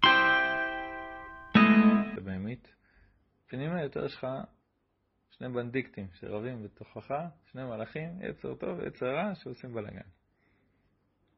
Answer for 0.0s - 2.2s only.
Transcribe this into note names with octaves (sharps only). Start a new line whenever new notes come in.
E4 G4 C5 G5 C6
G#3 A3 B3 E4 D#5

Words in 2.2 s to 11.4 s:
הבהמית, פנימה יותר יש לך שני בנדיקטים שרבים בתוכך, שני מלאכים, יצר טוב ויצר רע, שעושים בלאגן.